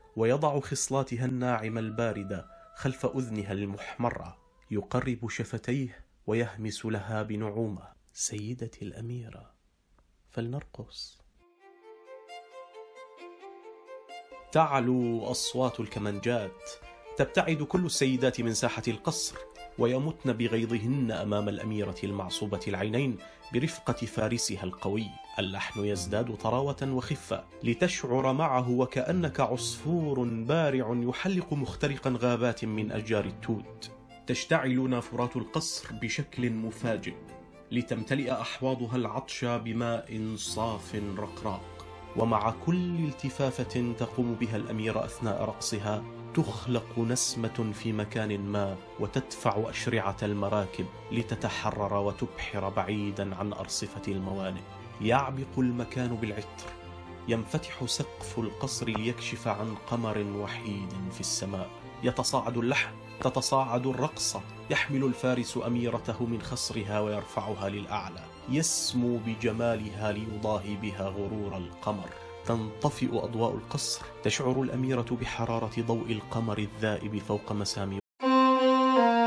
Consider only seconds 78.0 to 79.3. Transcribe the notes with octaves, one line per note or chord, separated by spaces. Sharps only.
C4
C4
A#3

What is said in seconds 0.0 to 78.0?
ويضع خصلاتها الناعمة الباردة خلف أذنها المحمرة. يقرب شفتيه ويهمس لها بنعومة. سيدتي الأميرة فلنرقص. تعلو أصوات الكمنجات. تبتعد كل السيدات من ساحة القصر. ويمتن بغيظهن أمام الأميرة المعصوبة العينين برفقة فارسها القوي. اللحن يزداد طراوة وخفة لتشعر معه وكأنك عصفور بارع يحلق مخترقا غابات من أشجار التوت. تشتعل نافورات القصر بشكل مفاجئ لتمتلئ أحواضها العطش بماء صاف رقراق. ومع كل التفافة تقوم بها الأميرة أثناء رقصها تخلق نسمة في مكان ما وتدفع أشرعة المراكب لتتحرر وتبحر بعيدا عن أرصفة الموانئ. يعبق المكان بالعطر ينفتح سقف القصر ليكشف عن قمر وحيد في السماء. يتصاعد اللحن تتصاعد الرقصة يحمل الفارس أميرته من خصرها ويرفعها للأعلى. يسمو بجمالها ليضاهي بها غرور القمر. تنطفئ أضواء القصر تشعر الأميرة بحرارة ضوء القمر الذائب فوق مسام